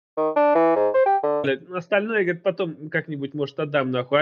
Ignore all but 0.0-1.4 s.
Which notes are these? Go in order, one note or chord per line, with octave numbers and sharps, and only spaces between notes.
D#3
D4
E3
G#2
C5
G4
D3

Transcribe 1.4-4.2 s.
блядь. Остальное, говорит, потом как-нибудь, может, отдам, нахуй.